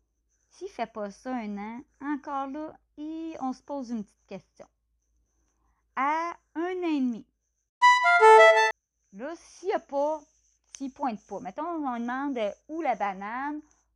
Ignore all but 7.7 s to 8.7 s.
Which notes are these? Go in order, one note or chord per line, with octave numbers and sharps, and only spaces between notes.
B5
F5
A4
E5
A5